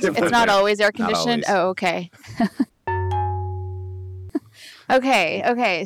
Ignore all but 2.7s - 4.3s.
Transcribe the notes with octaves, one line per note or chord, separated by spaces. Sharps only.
F#2
G#5